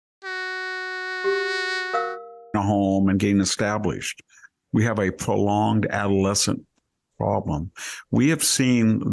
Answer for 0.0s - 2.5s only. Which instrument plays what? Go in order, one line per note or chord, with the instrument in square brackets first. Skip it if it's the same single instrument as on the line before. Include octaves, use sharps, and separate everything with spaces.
[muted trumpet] F#4
[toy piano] G4
A#4 F5 E6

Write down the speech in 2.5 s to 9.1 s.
a home and getting established. We have a prolonged adolescent problem. We have seen